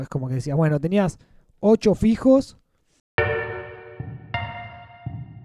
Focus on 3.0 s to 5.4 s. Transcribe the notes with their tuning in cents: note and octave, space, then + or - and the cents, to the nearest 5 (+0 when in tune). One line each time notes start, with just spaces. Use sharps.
F#4 +0 A#4 -45 D5 +0
F5 +5 A#5 -10